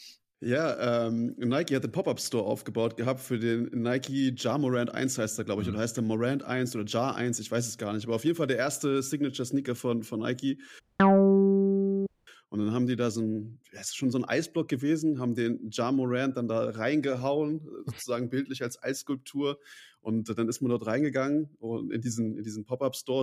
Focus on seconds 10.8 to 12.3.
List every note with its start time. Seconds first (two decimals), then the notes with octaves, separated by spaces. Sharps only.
11.00 G3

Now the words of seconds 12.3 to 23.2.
und dann haben die da so ein, ja, ist schon so ein Eisblock gewesen, haben den Ja Morant dann da reingehauen, sozusagen bildlich als Eisskulptur. Und dann ist man dort reingegangen und in diesen, in diesen Pop-Up-Store.